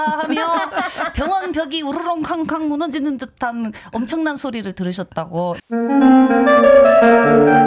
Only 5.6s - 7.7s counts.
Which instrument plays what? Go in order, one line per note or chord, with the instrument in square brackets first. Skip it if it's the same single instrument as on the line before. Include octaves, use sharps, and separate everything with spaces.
[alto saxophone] A#3
C#4
C4
A#3
D5
C#5
E5
A#3
D3
G5